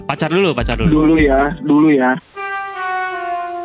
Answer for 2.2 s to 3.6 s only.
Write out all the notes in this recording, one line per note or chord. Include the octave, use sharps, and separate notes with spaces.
G4
F#4
F4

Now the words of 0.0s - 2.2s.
pacar dulu, pacar dulu. Dulu ya, dulu ya.